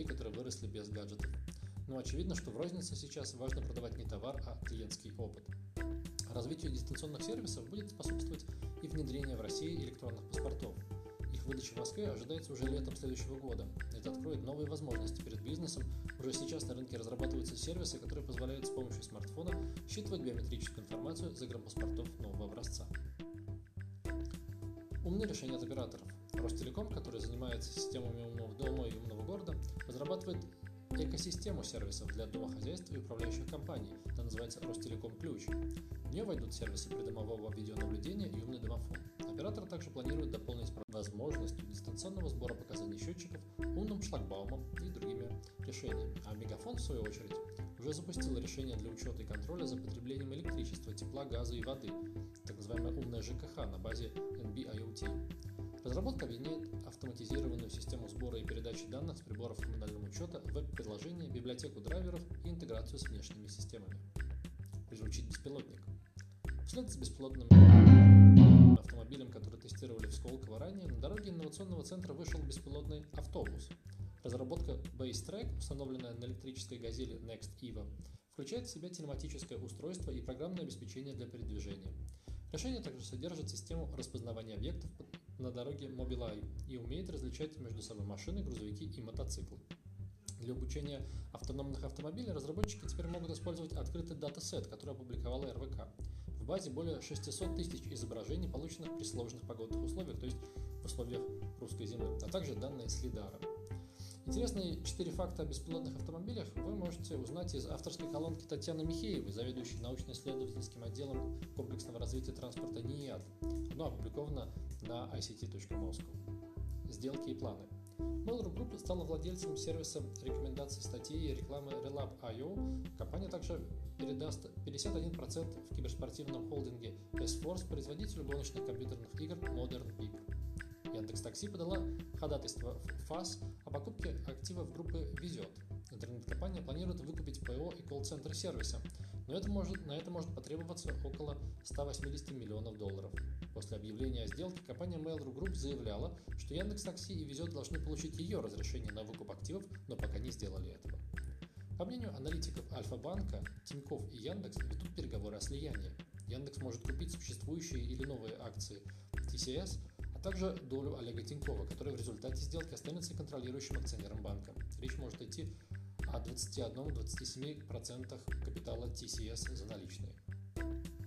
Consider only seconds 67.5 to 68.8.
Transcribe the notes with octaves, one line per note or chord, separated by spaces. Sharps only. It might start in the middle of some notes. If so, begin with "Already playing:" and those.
F#2 E3
A1 G2
G2 C4
F2 B2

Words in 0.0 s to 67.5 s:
которые выросли без гаджетов. Но очевидно, что в рознице сейчас важно продавать не товар, а клиентский опыт. Развитию дистанционных сервисов будет способствовать и внедрение в России электронных паспортов– выдача в Москве ожидается уже летом следующего года. Это откроет новые возможности перед бизнесом. Уже сейчас на рынке разрабатываются сервисы, которые позволяют с помощью смартфона считывать биометрическую информацию загранпаспортов нового образца. Умные решения от операторов. Ростелеком, который занимается системами умного дома и умного города, разрабатывает экосистему сервисов для домохозяйств и управляющих компаний. Это называется Ростелеком Ключ. В нее войдут сервисы придомового видеонаблюдения и умный домофон. Оператор также планирует дополнить возможностью дистанционного сбора показаний счетчиков, умным шлагбаумом и другими решениями. А Мегафон, в свою очередь, уже запустил решение для учета и контроля за потреблением электричества, тепла, газа и воды, так называемое умное ЖКХ на базе NB-IoT. Разработка объединяет автоматизированную систему сбора и передачи данных с приборов коммунального учета, веб-приложение, библиотеку драйверов и интеграцию с внешними системами. Приручить беспилотник. Вслед с беспилотным